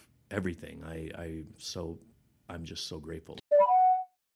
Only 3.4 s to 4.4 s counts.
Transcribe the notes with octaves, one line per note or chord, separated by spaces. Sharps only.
D5
B5
F#5